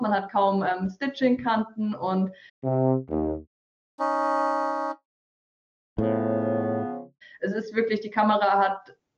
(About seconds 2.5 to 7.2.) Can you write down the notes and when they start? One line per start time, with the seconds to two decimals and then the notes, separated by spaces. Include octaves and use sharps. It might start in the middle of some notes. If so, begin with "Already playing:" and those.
2.64 C3
3.09 D#2
4.00 C#4 D#4
5.98 A2 C#3 F3 B3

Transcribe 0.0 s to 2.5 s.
Man hat kaum ähm, Stitching-Kanten und